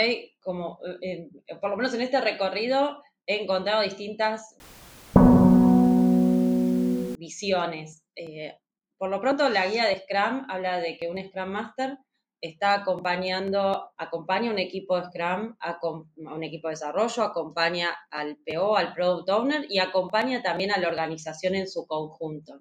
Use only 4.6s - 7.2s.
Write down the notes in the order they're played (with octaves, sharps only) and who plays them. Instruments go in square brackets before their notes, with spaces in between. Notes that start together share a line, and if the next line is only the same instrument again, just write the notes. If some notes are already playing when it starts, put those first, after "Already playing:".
[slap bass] F#3 B3